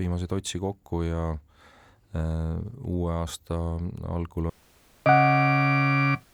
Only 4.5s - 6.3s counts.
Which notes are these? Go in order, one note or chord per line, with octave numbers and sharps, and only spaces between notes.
C#3 D#5 F#5 D6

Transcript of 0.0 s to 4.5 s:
viimaseid otsi kokku ja uue aasta algul